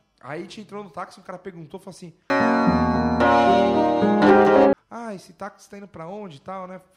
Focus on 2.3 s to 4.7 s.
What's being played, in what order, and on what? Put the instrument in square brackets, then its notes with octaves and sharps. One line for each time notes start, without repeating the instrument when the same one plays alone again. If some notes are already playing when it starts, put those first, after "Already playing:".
Already playing: [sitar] B2 [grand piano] C#4
[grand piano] A#3
E2
A#3
[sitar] A#2 [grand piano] C#4
[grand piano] G3
D#4
G#3
[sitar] G2
[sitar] G#2 [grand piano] G4
[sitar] G#2
[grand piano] C#4